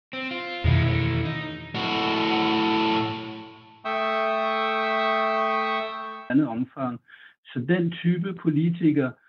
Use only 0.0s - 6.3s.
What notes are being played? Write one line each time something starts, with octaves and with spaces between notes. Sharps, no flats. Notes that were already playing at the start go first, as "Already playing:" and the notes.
C4
F4
F2 B2 D#3 G#3 E4
E3 A3
D#4
A2 F#4
A3 E5 G5 C#6 D#6 E6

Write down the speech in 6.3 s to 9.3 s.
andet omfang. Så den type politiker